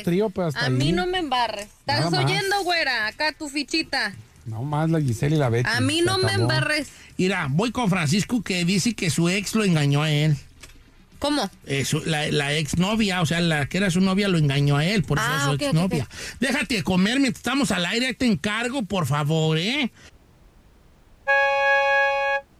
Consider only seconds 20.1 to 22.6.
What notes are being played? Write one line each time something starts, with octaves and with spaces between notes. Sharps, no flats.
C#5 G#5